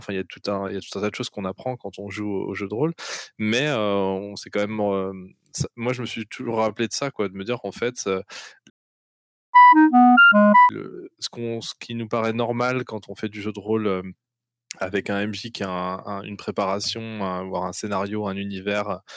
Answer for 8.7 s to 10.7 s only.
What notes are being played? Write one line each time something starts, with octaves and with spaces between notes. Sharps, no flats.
B5
D#4
B3
F6
G#3
B5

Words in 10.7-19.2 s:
ce qu'on, ce qui nous paraît normal quand on fait du jeu de rôle. Avec un MJ qui a un- un- une préparation, voire un scénario, un univers